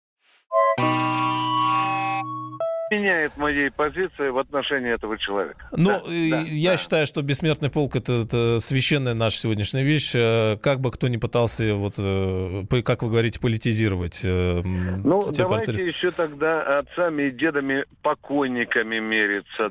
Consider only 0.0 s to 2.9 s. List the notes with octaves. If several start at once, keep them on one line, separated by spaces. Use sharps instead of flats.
C#5 E5 C6
B2 D#4 G5 B5 C#6
E5